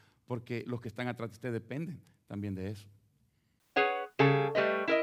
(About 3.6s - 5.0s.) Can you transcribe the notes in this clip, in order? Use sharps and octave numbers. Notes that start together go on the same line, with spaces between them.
G#4 B4 C#5 F#5
C#3 G3 G#4 A4
G3 A3 B4 D#5
E4 A#4 D#5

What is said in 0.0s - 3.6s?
porque los que están atrás de usted dependen también de eso.